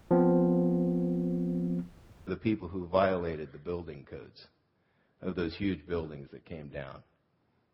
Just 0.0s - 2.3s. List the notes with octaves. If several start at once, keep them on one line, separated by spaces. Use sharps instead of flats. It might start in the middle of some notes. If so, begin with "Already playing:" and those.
F3 B3 C4